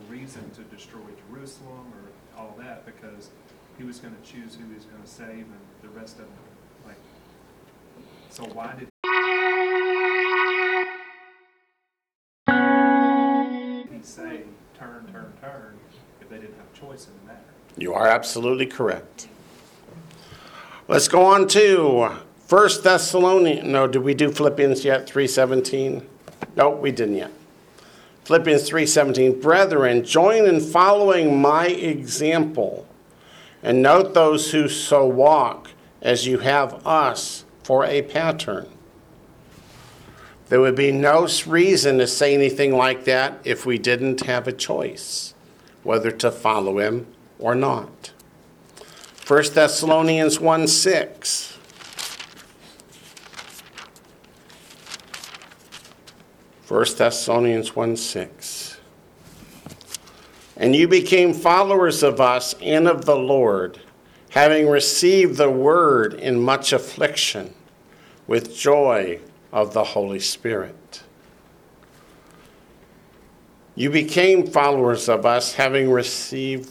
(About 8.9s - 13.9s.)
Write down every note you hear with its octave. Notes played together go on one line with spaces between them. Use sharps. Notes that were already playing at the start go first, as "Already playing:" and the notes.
F#4 F#5 A#5 B5 C#6 D#6
B3 C#4 F#6